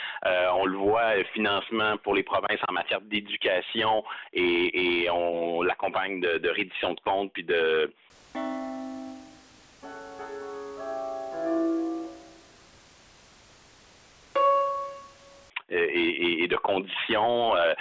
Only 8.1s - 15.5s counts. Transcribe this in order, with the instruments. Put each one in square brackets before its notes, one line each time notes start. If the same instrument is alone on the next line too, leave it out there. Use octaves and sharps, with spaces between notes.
[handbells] C4 D#4 D5 E5
[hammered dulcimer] C#4 A4 F#5
G#4 A4 F#5 A#5
C#6
G4 C#5 D5 E5
E3 E4 F4
F4 C#5 D5
[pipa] C#5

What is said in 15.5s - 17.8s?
et, de conditions.